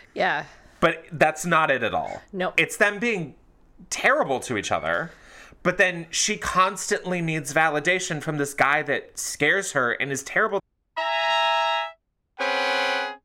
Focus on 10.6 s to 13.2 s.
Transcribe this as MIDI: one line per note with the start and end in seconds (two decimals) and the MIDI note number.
10.98 11.85 76
10.98 11.85 80
10.98 11.85 82
12.39 13.12 60
12.39 13.12 61
12.39 13.12 68
12.39 13.12 71
12.39 13.12 78
12.39 13.12 79